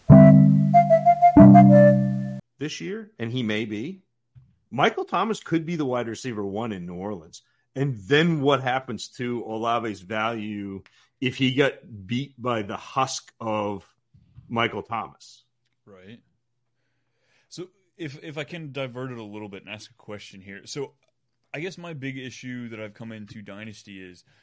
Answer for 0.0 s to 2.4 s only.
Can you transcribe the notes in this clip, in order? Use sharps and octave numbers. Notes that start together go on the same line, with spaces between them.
D3 G3 C4 E5
F5
E5
F5
F5
C3 G3 D4 E5
F5
D5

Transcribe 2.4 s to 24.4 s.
this year, and he may be, Michael Thomas could be the wide receiver one in New Orleans. And then what happens to Olave's value if he got beat by the husk of Michael Thomas? Right. So if if I can divert it a little bit and ask a question here. So I guess my big issue that I've come into Dynasty is